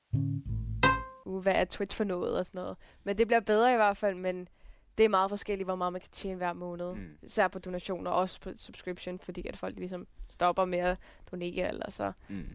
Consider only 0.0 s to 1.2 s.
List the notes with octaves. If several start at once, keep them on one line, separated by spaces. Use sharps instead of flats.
A2 D3 C#4
G#1 A2
C5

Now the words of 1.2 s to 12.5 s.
uh, hvad er Twitch for noget og sådan noget. Men det bliver bedre i hvert fald, men det er meget forskelligt, hvor meget man kan tjene hver måned. Mm. Især på donationer, og også på subscription, fordi at folk ligesom stopper med at donere, eller så Mm.